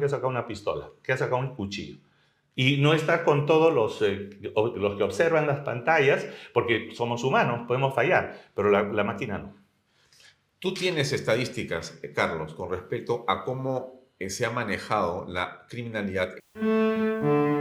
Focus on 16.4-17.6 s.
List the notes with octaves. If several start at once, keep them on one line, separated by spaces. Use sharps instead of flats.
A3
D3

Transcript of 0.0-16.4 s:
que ha sacado una pistola, que ha sacado un cuchillo y no está con todos los, eh, los que observan las pantallas, porque somos humanos, podemos fallar, pero la, máquina no. Tú tienes estadísticas, eh, Carlos, con respecto a cómo se ha manejado la criminalidad